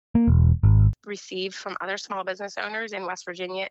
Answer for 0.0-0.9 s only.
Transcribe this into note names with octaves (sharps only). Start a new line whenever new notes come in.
A#3
E1
G#1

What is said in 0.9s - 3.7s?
received from other small business owners in west virginia